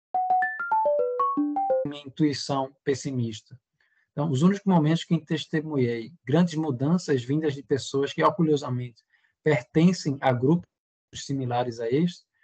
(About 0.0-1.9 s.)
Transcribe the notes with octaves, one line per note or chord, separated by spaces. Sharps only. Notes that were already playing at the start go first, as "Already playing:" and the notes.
F#5
F#5
A6
F6
A5
D5
B4
C#6
D4
G5
C5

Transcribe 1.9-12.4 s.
minha intuição pessimista. Então, os únicos momentos que testemunhei grandes mudanças vindas de pessoas que, orgulhosamente, pertencem a grupos similares a este,